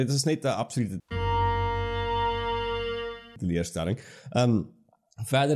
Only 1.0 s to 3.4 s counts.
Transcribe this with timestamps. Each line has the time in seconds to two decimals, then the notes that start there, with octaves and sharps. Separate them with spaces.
1.11 F#1 G2 A#3 A#5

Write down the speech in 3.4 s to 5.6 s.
teleurstelling. Ehm um, verder